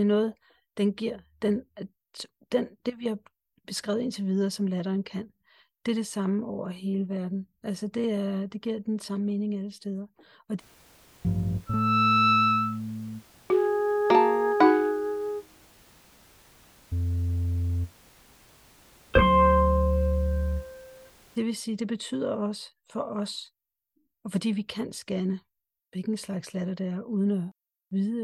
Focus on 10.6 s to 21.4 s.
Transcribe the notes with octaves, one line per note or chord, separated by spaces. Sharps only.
A1 G2 F3
A2 A3 E6
F#4 G#4
A#3 F#4 A5
D#4 F#4 F#5
F2
D2 F#3 C5 C6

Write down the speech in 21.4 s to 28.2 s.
det vil sige, det betyder også for os, og fordi vi kan scanne, hvilken slags latter det er, uden at vide,